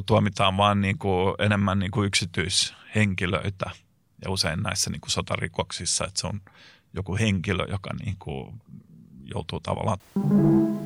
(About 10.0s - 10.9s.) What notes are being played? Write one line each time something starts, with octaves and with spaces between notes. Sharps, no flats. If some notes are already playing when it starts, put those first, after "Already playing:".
G3
D3
G#3
E4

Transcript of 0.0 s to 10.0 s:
tuomitaan vain niin kuin enemmän niin kuin yksityishenkilöitä ja usein näissä niin kuin sotarikoksissa, että se on joku henkilö, joka niin kuin joutuu tavallaan